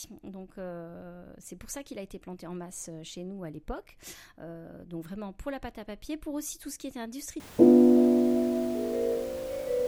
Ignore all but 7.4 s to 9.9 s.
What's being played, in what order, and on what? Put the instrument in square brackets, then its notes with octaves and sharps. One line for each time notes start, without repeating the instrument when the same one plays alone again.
[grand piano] B3 D4 F4 [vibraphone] D5 E5
[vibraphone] D5 E5
D5 E5
D5 E5
D5 E5
G#4 A#4
A#4 C5
C5 D5
C#5
D5
B4 C#5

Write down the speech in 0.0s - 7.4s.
Donc euh, c'est pour ça qu'il a été planté en masse euh, chez nous à l'époque. Euh, donc vraiment pour la pâte à papier, pour aussi tout ce qui était industrie